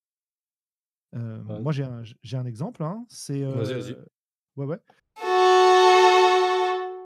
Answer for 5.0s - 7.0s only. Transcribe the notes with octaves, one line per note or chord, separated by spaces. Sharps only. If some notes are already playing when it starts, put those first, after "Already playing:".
F#4 A4